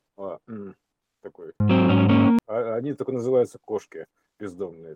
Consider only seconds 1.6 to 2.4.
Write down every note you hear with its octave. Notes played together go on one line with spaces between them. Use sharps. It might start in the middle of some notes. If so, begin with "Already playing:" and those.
Already playing: G#2
F#3 C4
G#2 C#4
A#3 C#4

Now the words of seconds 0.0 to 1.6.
а, такой.